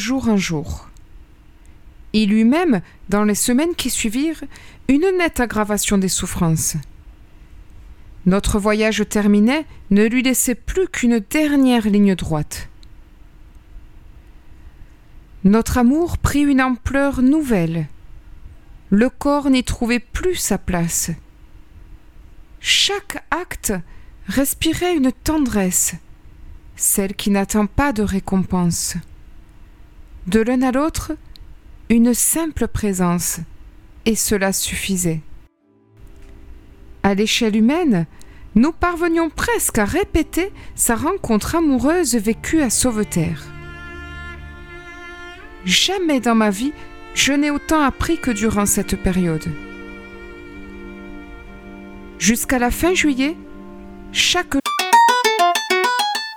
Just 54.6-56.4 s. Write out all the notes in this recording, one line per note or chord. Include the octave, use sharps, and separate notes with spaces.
D6
F#4
A#5
B4
A4
F4
A5
F#4
B4
G#5
A5